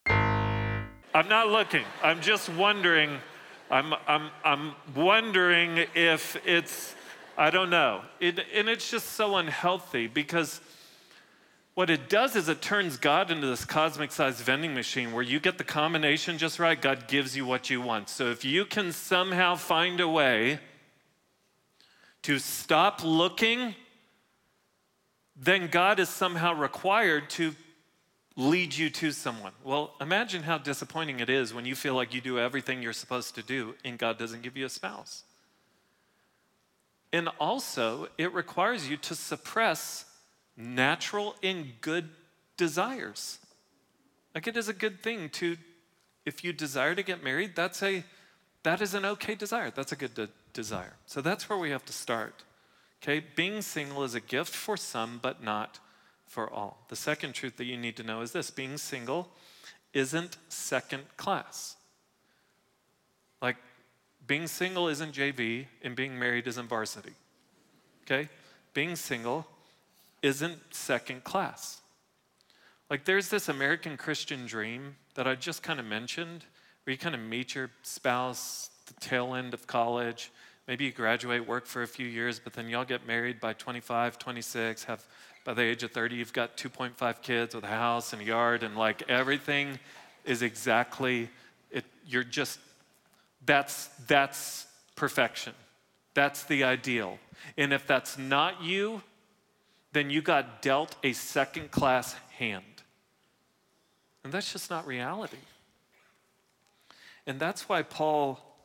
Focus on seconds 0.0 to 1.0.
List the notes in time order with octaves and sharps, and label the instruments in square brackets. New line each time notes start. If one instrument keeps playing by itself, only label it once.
[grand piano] G#1 C7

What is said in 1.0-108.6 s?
I'm not looking. I'm just wondering. I'm, I'm, I'm wondering if it's, I don't know. It, and it's just so unhealthy because what it does is it turns God into this cosmic sized vending machine where you get the combination just right, God gives you what you want. So if you can somehow find a way to stop looking, then God is somehow required to lead you to someone. Well, imagine how disappointing it is when you feel like you do everything you're supposed to do and God doesn't give you a spouse. And also, it requires you to suppress natural and good desires. Like it is a good thing to, if you desire to get married, that's a, that is an okay desire. That's a good de- desire. So that's where we have to start. Okay, being single is a gift for some, but not for all. The second truth that you need to know is this being single isn't second class. Like, being single isn't JV, and being married isn't varsity. Okay? Being single isn't second class. Like, there's this American Christian dream that I just kind of mentioned, where you kind of meet your spouse the tail end of college. Maybe you graduate, work for a few years, but then y'all get married by 25, 26, have by the age of 30, you've got 2.5 kids with a house and a yard, and like everything is exactly, it, you're just, that's, that's perfection. That's the ideal. And if that's not you, then you got dealt a second class hand. And that's just not reality. And that's why Paul